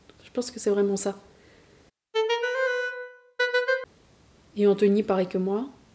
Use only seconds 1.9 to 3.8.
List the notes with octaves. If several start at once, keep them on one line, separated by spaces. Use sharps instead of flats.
A4
A#4
B4
C5
B4
B4
B4
C5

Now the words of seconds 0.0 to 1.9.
Je pense que c'est vraiment ça.